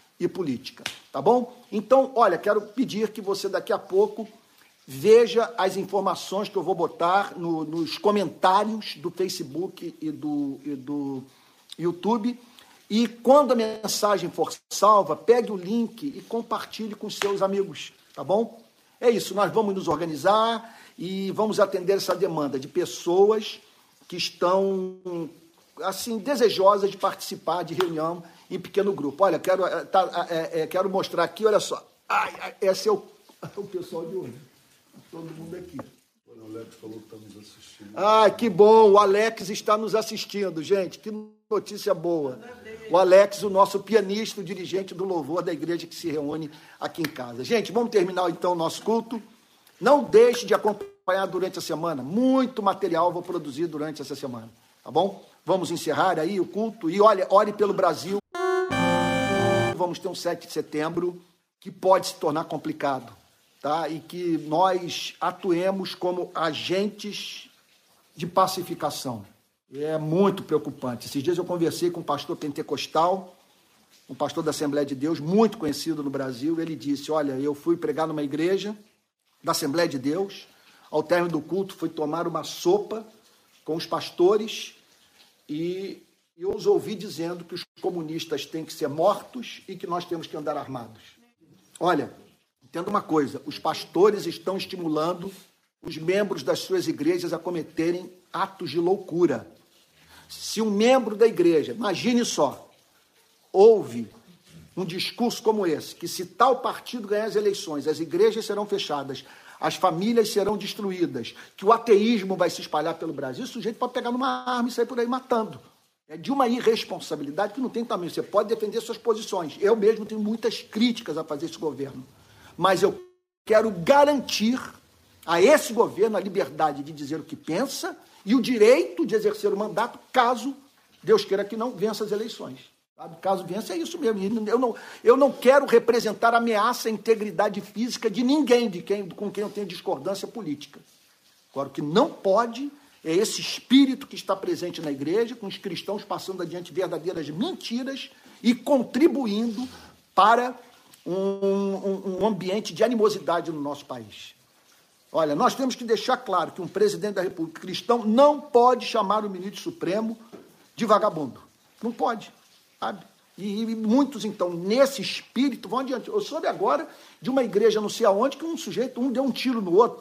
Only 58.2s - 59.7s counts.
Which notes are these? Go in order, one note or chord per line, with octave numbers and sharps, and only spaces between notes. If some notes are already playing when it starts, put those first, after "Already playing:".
F4 F#4
A1 F3 C4 D5 G5
A#2 G3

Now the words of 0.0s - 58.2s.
e política, tá bom? Então, olha, quero pedir que você daqui a pouco veja as informações que eu vou botar no, nos comentários do Facebook e do, e do YouTube. E quando a mensagem for salva, pegue o link e compartilhe com seus amigos, tá bom? É isso, nós vamos nos organizar e vamos atender essa demanda de pessoas que estão assim desejosas de participar de reunião em pequeno grupo. Olha, quero, eh, tá, é, é, quero mostrar aqui, olha só. Ai, esse é o, o pessoal de hoje. Todo mundo aqui. O Alex falou que está nos assistindo. Ah, que bom, o Alex está nos assistindo, gente. Que notícia boa. O Alex, o nosso pianista, o dirigente do louvor da igreja que se reúne aqui em casa. Gente, vamos terminar então o nosso culto. Não deixe de acompanhar durante a semana. Muito material vou produzir durante essa semana. Tá bom? Vamos encerrar aí o culto. E olha, ore pelo Brasil.